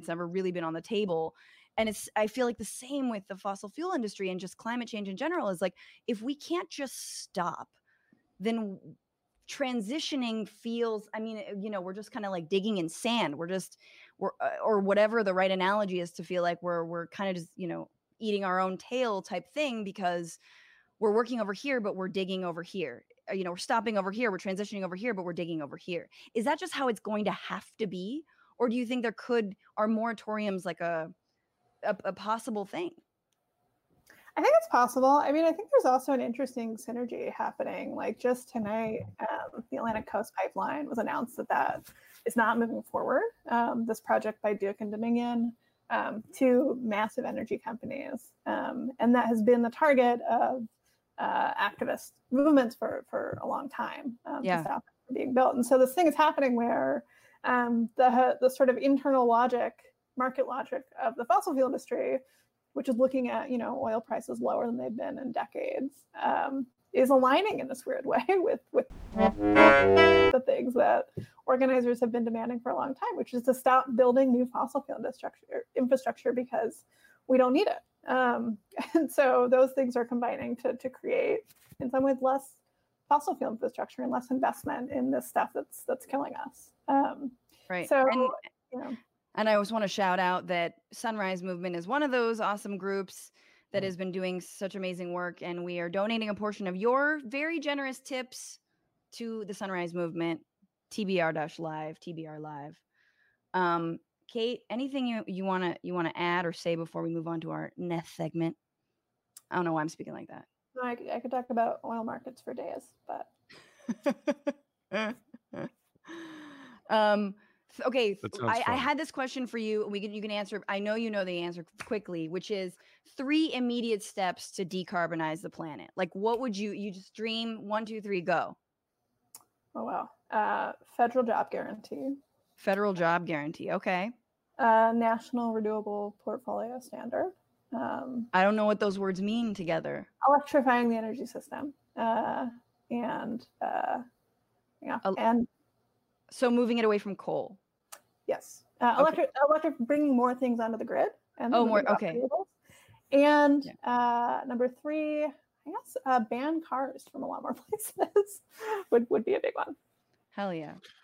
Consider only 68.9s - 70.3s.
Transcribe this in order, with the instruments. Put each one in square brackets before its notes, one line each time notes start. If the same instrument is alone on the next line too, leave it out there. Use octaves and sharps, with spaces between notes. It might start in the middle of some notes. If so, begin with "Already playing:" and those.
[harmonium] D#2 G3 A3
G#2
[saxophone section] C#3 [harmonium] A3 D#4 E4
[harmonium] G2
[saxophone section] E4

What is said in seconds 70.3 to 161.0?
the things that organizers have been demanding for a long time, which is to stop building new fossil fuel infrastructure infrastructure because we don't need it. Um, and so those things are combining to to create, in some ways, less fossil fuel infrastructure and less investment in this stuff that's that's killing us. Um, right. So. And- you know, And I always want to shout out that Sunrise Movement is one of those awesome groups that has been doing such amazing work. And we are donating a portion of your very generous tips to the Sunrise Movement, TBR live, TBR live. Um, Kate, anything you, you wanna you wanna add or say before we move on to our next segment? I don't know why I'm speaking like that. I, I could talk about oil markets for days, but um okay That sounds I, I had this question for you we can you can answer i know you know the answer quickly which is three immediate steps to decarbonize the planet like what would you you just dream one two three go oh wow. Uh, federal job guarantee, federal job guarantee okay uh, national renewable portfolio standard, um, i don't know what those words mean together electrifying the energy system, uh, and uh, yeah, El- and so moving it away from coal yes, uh, Okay. electric, electric, bringing more things onto the grid. And Oh, more- okay. renewables. And Yeah. uh, number three, I guess, uh, ban cars from a lot more places would would be a big one. hell yeah